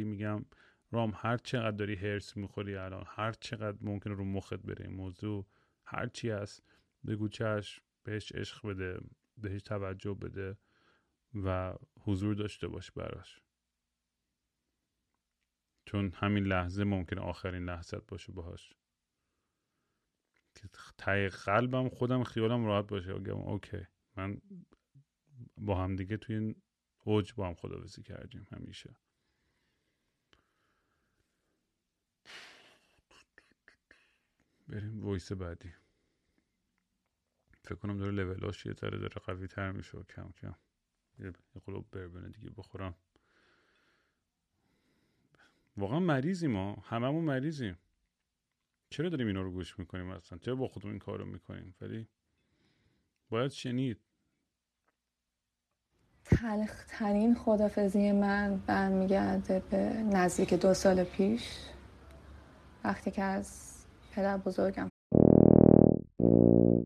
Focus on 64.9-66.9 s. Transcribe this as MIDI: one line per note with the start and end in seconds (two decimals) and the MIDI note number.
65.12 65.93 27
66.19 66.77 34